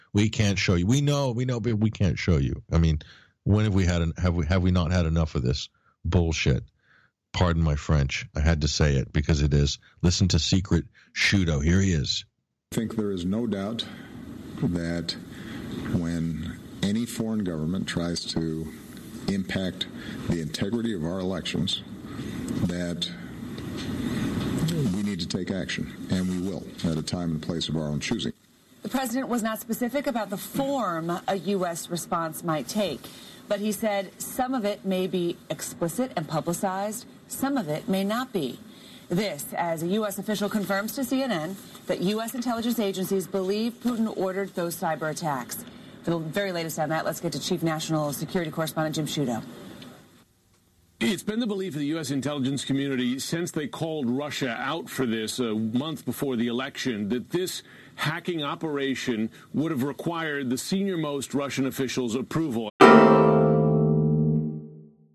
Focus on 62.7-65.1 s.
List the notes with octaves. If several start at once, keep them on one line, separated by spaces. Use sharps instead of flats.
D#2 A3 A#3 C4 E4 G4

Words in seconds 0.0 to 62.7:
we can't show you. We know, we know, but we can't show you. I mean, when have we had an, have we have we not had enough of this bullshit? Pardon my French. I had to say it because it is. Listen to Secret Sciutto. Here he is. I think there is no doubt that when any foreign government tries to impact the integrity of our elections, that to take action, and we will at a time and place of our own choosing. The president was not specific about the form a U.S. response might take, but he said some of it may be explicit and publicized, some of it may not be. This, as a U.S. official confirms to CNN that U.S. intelligence agencies believe Putin ordered those cyber attacks. For the very latest on that, let's get to Chief National Security Correspondent Jim Sciutto. It's been the belief of the U.S. intelligence community since they called Russia out for this a month before the election that this hacking operation would have required the senior most Russian officials' approval.